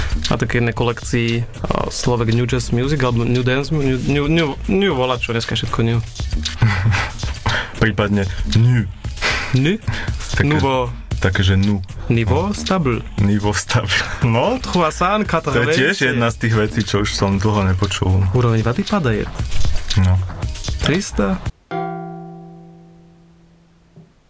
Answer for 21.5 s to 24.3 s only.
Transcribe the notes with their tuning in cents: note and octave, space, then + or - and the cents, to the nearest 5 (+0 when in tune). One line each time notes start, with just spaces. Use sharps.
E3 +30 G4 -35 F5 +0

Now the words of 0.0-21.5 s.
na takej jednej kolekcii uh, Slovak New Jazz Music alebo New Dance, New, new, new, new volá, čo dneska všetko new. Prípadne nu. Také, Nouveau také, že nu. Niveau stable. Nivo stav. No, Croissant, to je tiež jedna z tých vecí, čo už som dlho nepočul. Úroveň vady padaje. No. 300,